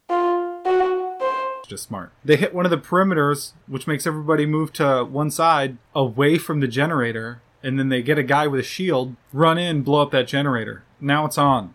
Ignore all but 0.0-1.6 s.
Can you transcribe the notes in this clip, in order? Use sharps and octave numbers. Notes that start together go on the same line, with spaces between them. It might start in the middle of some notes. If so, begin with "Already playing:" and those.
F4
F#4
C5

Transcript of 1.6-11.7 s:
just smart. They hit one of the perimeters, which makes everybody move to one side away from the generator. And then they get a guy with a shield, run in, blow up that generator. Now it's on.